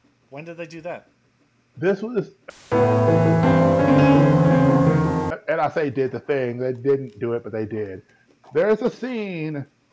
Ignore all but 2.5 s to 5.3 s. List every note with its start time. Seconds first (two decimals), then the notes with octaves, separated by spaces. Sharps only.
2.72 A2 B3
2.89 A2
3.08 E3
3.25 E3
3.43 G2 C4
3.61 G2
3.79 D3 C#4
3.88 C4
3.97 D3 C#4
4.15 E3 C4
4.33 E2
4.45 C#4
4.51 C#3 C4
4.69 E2
4.86 D#3
5.05 F2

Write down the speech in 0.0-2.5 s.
When did they do that? This was,